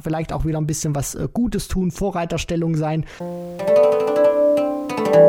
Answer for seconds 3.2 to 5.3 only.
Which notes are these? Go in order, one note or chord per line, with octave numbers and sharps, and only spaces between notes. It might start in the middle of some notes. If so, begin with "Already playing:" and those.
Already playing: F3
G3
A3
B3
C4
B3
C4
D4
E4
D4
C4
B3
A3
G3
E3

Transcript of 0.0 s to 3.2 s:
vielleicht auch wieder ein bisschen was äh, Gutes tun, Vorreiterstellung sein.